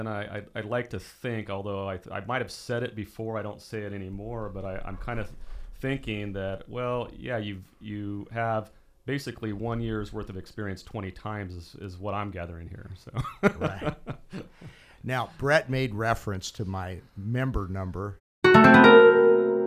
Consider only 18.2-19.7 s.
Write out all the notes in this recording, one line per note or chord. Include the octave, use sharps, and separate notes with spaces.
F#4
A3
C4
B3
A#4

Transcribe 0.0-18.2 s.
I, I, I'd like to think, although I, I might have said it before, I don't say it anymore, but I, I'm kind of thinking that, well, yeah, you've, you have basically one year's worth of experience 20 times is, is what I'm gathering here. So, Right. Now, Brett made reference to my member number,